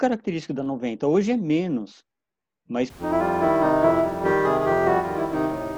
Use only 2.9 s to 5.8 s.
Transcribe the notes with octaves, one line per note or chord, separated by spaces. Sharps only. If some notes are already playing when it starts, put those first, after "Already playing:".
F2 D#4
E4
G3 F4
D#3 E4
C3 D#4
F2 E4
G3
D#3 G4
C3 G#4
G#4
F2 G4
G3 F#4
F4
D#3
E4
C3
D#4
A2